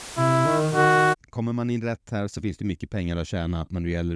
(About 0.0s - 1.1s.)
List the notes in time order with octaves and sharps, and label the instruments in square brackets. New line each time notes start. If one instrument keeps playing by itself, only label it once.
[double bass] C3 [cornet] E4
[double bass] D#3
[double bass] D#3 [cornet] F#4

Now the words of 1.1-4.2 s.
Kommer man in rätt här så finns det mycket pengar att tjäna, men det gäller